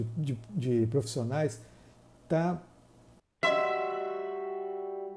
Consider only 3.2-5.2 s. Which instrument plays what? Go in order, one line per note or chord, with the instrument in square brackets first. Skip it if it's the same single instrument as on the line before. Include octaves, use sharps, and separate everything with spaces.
[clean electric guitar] G3 F#4 [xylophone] D#5 C6 E6 [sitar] E5